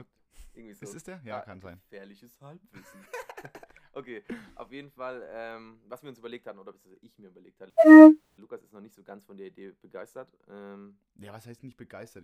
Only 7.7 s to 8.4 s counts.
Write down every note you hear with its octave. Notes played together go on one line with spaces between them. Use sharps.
E5
D#4 D#5